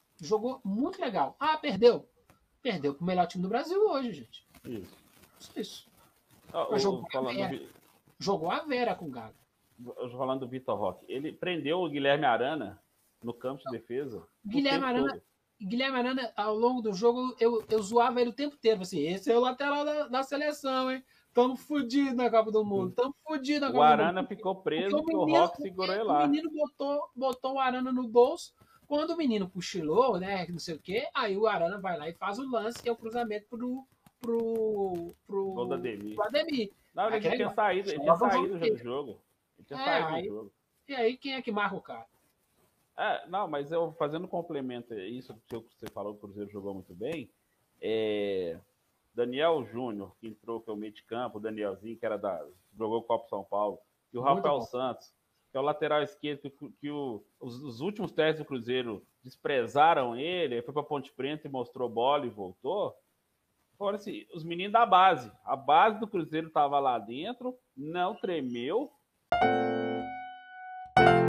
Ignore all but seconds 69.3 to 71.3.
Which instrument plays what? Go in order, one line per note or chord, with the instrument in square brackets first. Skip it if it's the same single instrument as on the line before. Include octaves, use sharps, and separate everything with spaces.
[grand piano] F5
A#2 A3 C4 F#5
C3 F3 A3 C4 F#5
F5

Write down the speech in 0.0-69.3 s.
Jogou muito legal. Ah, perdeu. Perdeu pro melhor time do Brasil hoje, gente. Isso. Isso. Ah, jogou, falando a Vera. jogou a Vera com o Galo. Falando do Vitor Roque. Ele prendeu o Guilherme Arana no campo de defesa. Guilherme Arana, Guilherme Arana, ao longo do jogo, eu, eu zoava ele o tempo inteiro. Assim, esse é o lateral da, da seleção, hein? Tamo fudido na Copa do Mundo. Tamo fudido na Copa do Mundo. O Arana ficou preso porque o, menino, o Rock segurou ele lá. O menino botou, botou o Arana no bolso quando o menino cochilou, né, não sei o quê, aí o Arana vai lá e faz o lance, que é o cruzamento pro, pro, pro, pro Ademir. Ademir. Não, ele já tinha saído, ele tinha saído do jogo. Ele tinha é, saído aí, do jogo. E aí, quem é que marca o cara? É, não, mas eu fazendo complemento isso que você falou, que o Cruzeiro jogou muito bem. É, Daniel Júnior, que entrou, que é o meio de campo, o Danielzinho, que era da. jogou o Copa São Paulo, e o Rafael Santos, que é o lateral esquerdo, que, que o, os, os, últimos testes do Cruzeiro desprezaram ele, foi para Ponte Preta e mostrou bola e voltou. Fora assim, os meninos da base. A base do Cruzeiro estava lá dentro, não tremeu,